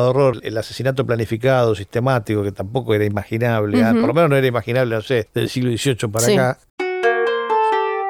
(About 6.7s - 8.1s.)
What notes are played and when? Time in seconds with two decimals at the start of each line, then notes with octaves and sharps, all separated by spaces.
6.80 F#4
7.03 A#3
7.27 C5
7.50 A4
7.72 G4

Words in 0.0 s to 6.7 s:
horror, el asesinato planificado, sistemático, que tampoco era imaginable, ¿ah? por lo menos no era imaginable, no sé, del siglo XVIII para acá.